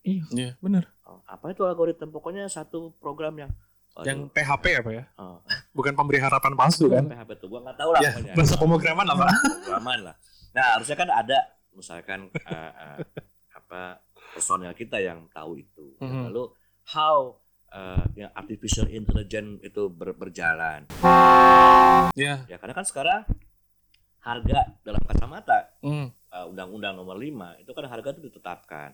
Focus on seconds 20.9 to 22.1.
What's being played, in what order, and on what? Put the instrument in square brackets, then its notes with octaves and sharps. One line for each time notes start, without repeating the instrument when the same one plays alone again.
[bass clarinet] F3 [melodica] C4 F#4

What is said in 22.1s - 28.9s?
iya Ya karena kan sekarang harga dalam kacamata Mm, eh, Undang-Undang Nomor 5 itu kan harga itu ditetapkan.